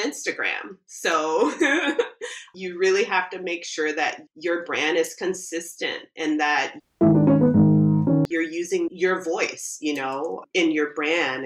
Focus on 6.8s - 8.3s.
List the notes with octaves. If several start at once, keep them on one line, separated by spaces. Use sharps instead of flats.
G#2 D#3 E4
D4
C#4
B3
G#2 D#3
D#3 C#4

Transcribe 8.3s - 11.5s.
you're using your voice, you know, in your brand